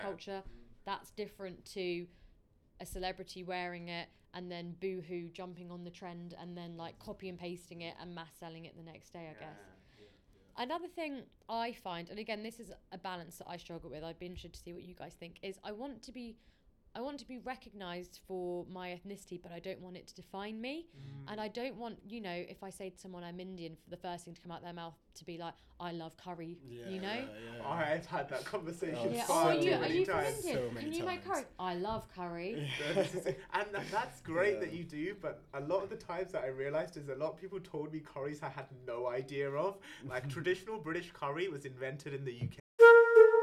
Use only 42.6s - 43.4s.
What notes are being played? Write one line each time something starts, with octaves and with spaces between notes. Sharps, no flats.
A#4
A4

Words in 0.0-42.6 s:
culture that's different to a celebrity wearing it and then boohoo jumping on the trend and then like copy and pasting it and mass selling it the next day i guess Another thing I find, and again, this is a balance that I struggle with. I'd be interested to see what you guys think. Is I want to be, I want to be recognised for my ethnicity, but I don't want it to define me. Mm. And I don't want, you know, if I say to someone I'm Indian, for the first thing to come out their mouth to be like, I love curry. Yeah, you know. yeah, yeah. I've had that conversation Yeah. so Oh, are you are you from times. India? So many Can you make curry? I love curry. This is it. and that's great Yeah. that you do, but a lot of the times that I realized is a lot of people told me curries I had no idea of. Like traditional British curry was invented in the UK.